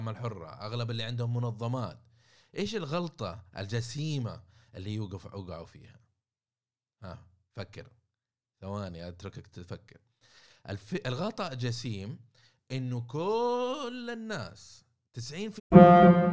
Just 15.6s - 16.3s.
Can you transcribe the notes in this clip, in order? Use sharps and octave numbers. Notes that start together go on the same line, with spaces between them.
F3